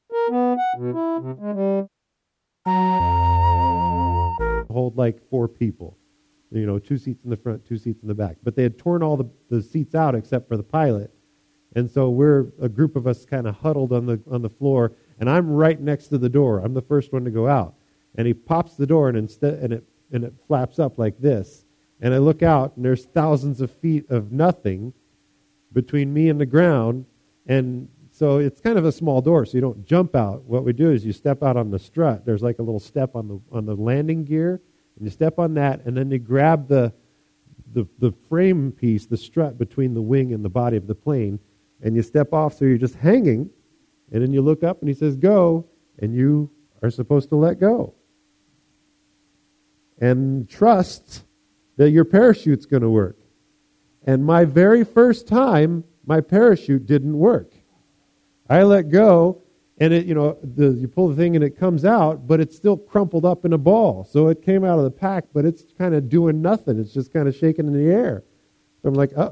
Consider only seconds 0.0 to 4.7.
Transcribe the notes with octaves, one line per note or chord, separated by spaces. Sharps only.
A#4
B3
F#5
B2
E4
C3
G#3
G3
F#3 A#5
F2
A1 A#4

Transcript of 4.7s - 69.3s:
hold like four people you know, two seats in the front, two seats in the back. But they had torn all the, the seats out except for the pilot. And so we're a group of us kind of huddled on the on the floor, and I'm right next to the door. I'm the first one to go out. And he pops the door and instead and it and it flaps up like this. And I look out and there's thousands of feet of nothing between me and the ground. And so it's kind of a small door, so you don't jump out. What we do is you step out on the strut. There's like a little step on the on the landing gear and you step on that, and then you grab the, the, the frame piece, the strut between the wing and the body of the plane, and you step off so you're just hanging, and then you look up and he says, Go, and you are supposed to let go. And trust that your parachute's going to work. And my very first time, my parachute didn't work. I let go, and it, you know, the, you pull the thing and it comes out, but it's still crumpled up in a ball. So it came out of the pack, but it's kind of doing nothing. It's just kind of shaking in the air. So I'm like, uh